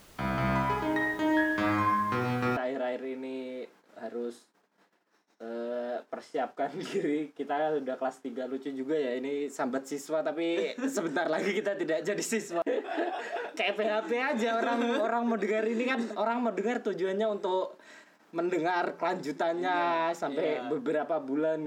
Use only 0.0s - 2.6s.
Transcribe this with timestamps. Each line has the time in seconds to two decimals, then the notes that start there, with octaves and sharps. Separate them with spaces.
0.19 C2
0.38 C2
0.56 B5
0.70 G#4
0.82 D#4
0.96 A#6
1.19 D#4
1.37 G#6
1.58 G#2
1.78 C6
2.12 B2
2.42 B2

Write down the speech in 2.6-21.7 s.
akhir-akhir ini harus eh, persiapkan diri. Kita udah kelas 3 lucu juga ya ini sambat siswa tapi sebentar lagi kita tidak jadi siswa. Kayak PHP aja orang orang mau dengar ini kan orang mau dengar tujuannya untuk mendengar kelanjutannya sampai iya. beberapa bulan